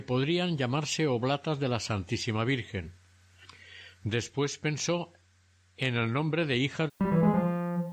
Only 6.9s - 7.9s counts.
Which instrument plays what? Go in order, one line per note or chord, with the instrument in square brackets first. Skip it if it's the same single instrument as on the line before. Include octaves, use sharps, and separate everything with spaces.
[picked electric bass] G3
E3
G#3
F3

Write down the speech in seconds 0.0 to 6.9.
podrían llamarse oblatas de la Santísima Virgen, Después pensó en el nombre de hijas